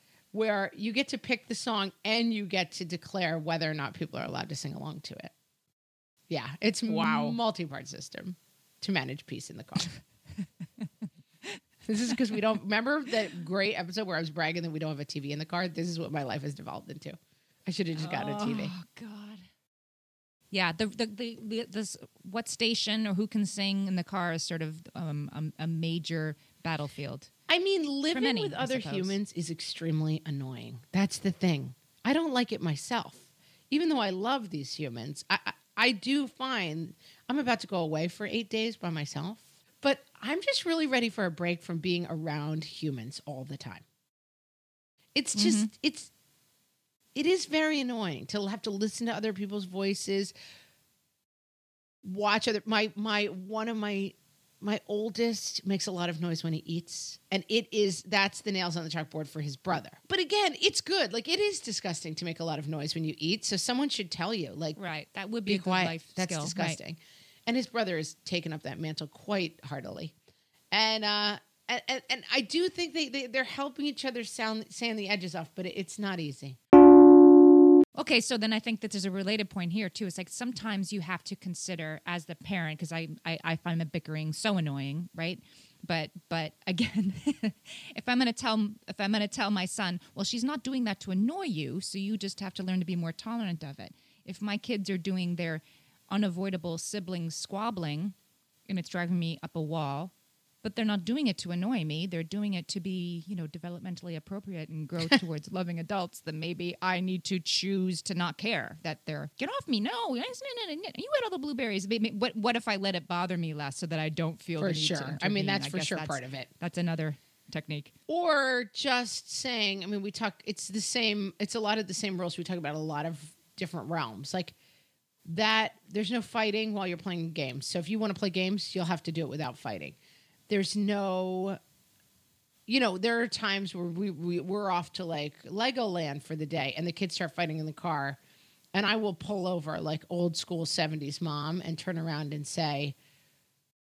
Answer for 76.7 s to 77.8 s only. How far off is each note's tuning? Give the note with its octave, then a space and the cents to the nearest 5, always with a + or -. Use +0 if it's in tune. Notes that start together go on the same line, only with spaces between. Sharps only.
D4 -25 F4 +45